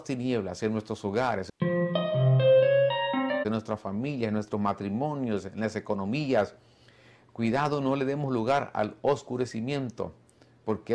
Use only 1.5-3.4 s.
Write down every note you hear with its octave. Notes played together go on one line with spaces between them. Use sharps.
F3
D#5
C3
C5
C#5
A#5
C4
D5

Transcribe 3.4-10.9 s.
en nuestras familias, en nuestros matrimonios, en las economías. Cuidado, no le demos lugar al oscurecimiento, porque